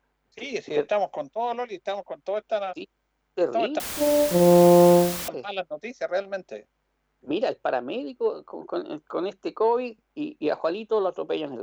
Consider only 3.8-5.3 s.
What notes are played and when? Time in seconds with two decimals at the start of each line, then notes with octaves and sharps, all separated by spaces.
3.99 D4
4.32 F3